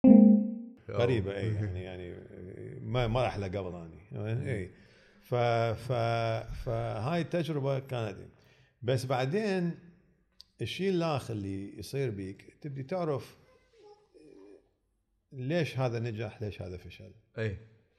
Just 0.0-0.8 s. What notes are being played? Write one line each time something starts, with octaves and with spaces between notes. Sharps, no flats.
G#3 A#3 C4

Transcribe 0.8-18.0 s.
غريبة اي يعني يعني ما ما راح لها قبل اني اي ف ف فهاي التجربة كانت. بس بعدين الشيء الآخر اللي يصير بيك تبدي تعرف ليش هذا نجح ليش هذا فشل؟ اي